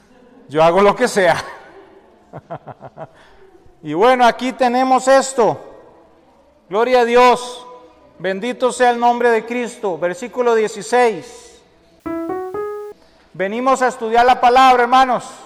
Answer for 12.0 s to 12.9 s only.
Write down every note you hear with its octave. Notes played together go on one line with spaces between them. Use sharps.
E4
F#4
G#4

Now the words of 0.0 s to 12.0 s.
Yo hago lo que sea. y bueno, aquí tenemos esto. Gloria a Dios. Bendito sea el nombre de Cristo. Versículo 16.